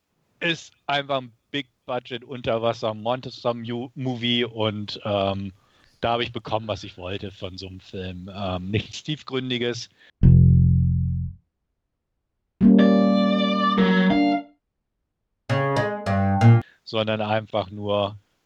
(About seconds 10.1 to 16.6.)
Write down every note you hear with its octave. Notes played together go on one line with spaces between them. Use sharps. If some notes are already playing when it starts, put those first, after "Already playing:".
F1
G3 A#3 C#4
D5
F#3 A#4
D4 F5
C#3
G#3
G2
A#2